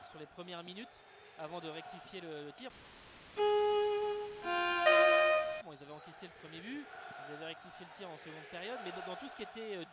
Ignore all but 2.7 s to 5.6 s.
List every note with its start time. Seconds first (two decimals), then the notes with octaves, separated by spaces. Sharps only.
3.37 G#4
4.44 F4 G5
4.86 D#5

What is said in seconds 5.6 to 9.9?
Bon, ils avaient encaissé le premier but, ils avaient rectifié le tir en seconde période, mais dans, tout ce qui était euh,